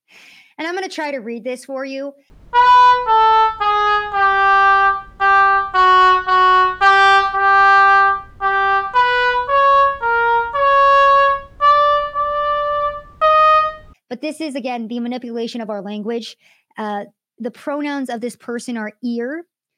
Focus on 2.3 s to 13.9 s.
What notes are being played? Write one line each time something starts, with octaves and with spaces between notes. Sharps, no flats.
B4
A4
G#4
G4
G4
F#4
F#4
G4
G4
G4
B4
C#5
A#4
C#5
D5
D5
D#5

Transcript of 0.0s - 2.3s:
I'm going to try to read this for you,